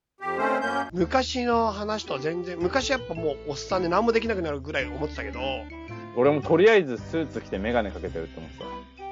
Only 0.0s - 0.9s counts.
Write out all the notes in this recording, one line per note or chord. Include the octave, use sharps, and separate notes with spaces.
F2 G4
D#3 A3 C4 C#4 C5
F#2 A#3 C#4 G6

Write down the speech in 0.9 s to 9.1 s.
昔の話とは全然、昔やっぱもうおっさんで何もできなくなるぐらい思ってたけど、俺もとりあえずスーツ着てメガネかけてるって思ってた。